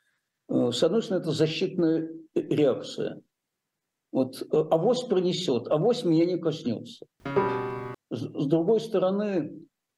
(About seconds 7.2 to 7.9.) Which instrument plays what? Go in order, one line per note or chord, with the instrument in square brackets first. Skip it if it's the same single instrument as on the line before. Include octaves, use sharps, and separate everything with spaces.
[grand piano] C#3
[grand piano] B2 [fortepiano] G3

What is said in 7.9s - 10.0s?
С другой стороны,